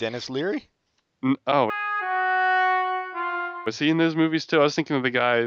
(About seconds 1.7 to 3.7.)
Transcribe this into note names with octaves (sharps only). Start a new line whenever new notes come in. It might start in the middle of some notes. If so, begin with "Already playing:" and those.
Already playing: G#4
F#4
F4